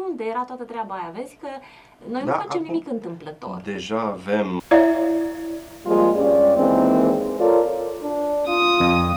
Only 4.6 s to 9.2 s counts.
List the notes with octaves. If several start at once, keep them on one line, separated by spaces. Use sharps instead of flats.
E4 C#5 D5 E5 F5
F3 G3 G#3 A#3 F4
G2 C#4 D5
D#2 D#3 E3 G#3 C4
F4 A4 A#4 C#5 D5
D4
F4 D#6
F2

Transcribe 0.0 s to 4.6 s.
unde era toată treaba aia. Vezi că noi Da, nu facem acum- nimic întâmplător. Deja avem